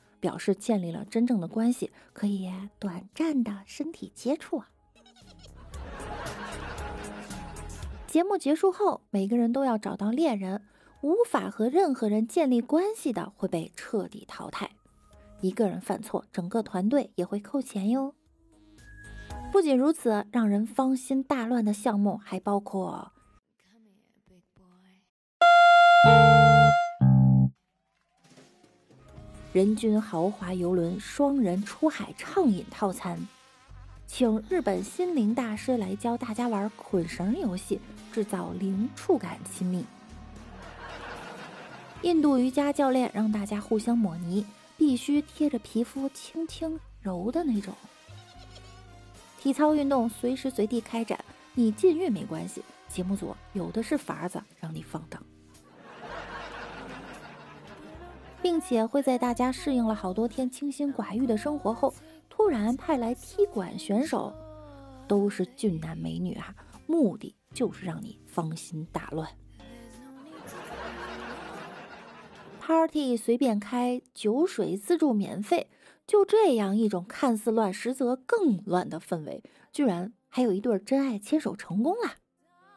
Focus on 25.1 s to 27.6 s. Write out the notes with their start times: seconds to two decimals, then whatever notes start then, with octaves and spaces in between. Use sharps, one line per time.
25.42 F5
26.04 D2 A4 A#4
27.01 C2